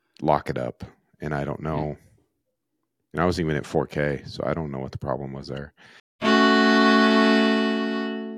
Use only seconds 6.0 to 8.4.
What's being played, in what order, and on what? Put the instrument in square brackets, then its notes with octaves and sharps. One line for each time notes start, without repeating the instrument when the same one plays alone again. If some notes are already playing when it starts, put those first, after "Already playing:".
[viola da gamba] A3 C#4 F#4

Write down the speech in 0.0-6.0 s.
lock it up. And I don't know. And I was even at 4K, so I don't know what the problem was there.